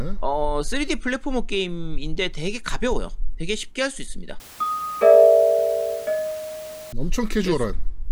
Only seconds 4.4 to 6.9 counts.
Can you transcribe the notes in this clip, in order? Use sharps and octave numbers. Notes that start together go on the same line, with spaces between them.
D#6
G#4 A#4 D5 E5
D#5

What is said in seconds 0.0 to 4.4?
어, 3D platformer 게임인데 되게 가벼워요. 되게 쉽게 할 수 있습니다.